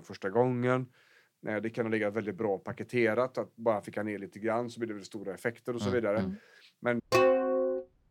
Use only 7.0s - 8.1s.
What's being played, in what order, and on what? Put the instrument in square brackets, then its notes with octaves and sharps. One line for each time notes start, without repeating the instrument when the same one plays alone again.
[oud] C4 F#4